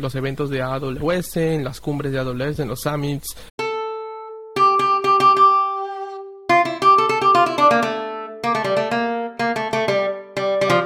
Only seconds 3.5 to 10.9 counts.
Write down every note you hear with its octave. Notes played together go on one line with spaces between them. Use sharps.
A4
G4
G4
G4
G4
G4
F4
E4
G4
A4
A4
G4
F4
E4
D4
A#3
A3
A#3
A3
G3
A3
A#3
A#3
A3
A3
G3
G3
G3
F3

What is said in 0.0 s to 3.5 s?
los eventos de AWS, en las cumbres de AWS, en los summits,